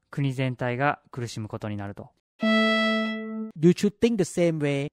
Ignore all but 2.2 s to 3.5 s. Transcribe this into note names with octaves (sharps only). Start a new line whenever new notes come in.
A3 E5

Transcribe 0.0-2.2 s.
国全体が苦しむことになると。